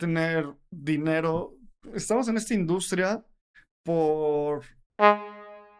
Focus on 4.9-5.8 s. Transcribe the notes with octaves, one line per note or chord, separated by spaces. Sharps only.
G#3